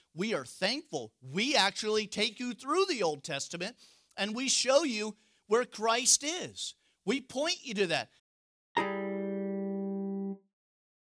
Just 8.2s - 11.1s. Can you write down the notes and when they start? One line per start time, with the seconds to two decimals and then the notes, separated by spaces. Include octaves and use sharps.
8.77 G3 E4 G#4 A#5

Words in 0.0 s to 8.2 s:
we are thankful. We actually take you through the Old Testament and we show you where Christ is. We point you to that.